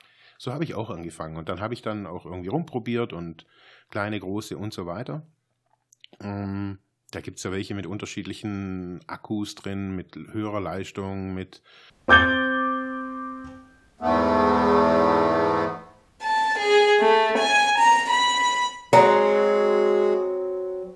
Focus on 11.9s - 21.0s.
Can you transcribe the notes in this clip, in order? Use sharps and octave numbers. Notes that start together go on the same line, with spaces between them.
C4 D6 G6 A6 G7
E2 G#2 A3 B3
A5
G#4
A3
G#5
A#5
B5
F#3 G#3 C4 F#4 G#4 A#5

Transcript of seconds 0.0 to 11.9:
So habe ich auch angefangen. Und dann habe ich dann auch irgendwie rumprobiert und kleine, große und so weiter. Ähm, da gibt es ja welche mit unterschiedlichen Akkus drin, mit höherer Leistung, mit